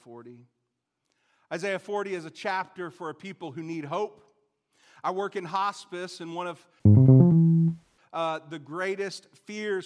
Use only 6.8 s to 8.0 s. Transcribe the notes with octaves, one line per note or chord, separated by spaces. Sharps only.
G#2
C3
C3
F3
E3